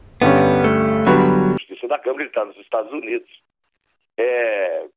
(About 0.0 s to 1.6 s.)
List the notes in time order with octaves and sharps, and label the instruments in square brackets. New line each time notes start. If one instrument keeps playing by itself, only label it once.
[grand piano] G2 D3 G3 C#4 [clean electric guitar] B3
[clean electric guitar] A3
[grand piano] D3 G3 B3 F#4 [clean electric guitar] F#3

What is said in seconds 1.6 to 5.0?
Justiça da Câmara, ele está nos Estados Unidos. É,